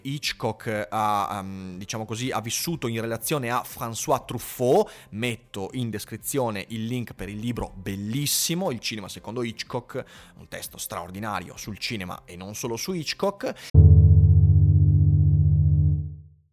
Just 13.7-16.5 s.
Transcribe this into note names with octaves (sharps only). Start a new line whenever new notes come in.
E2 G2 D3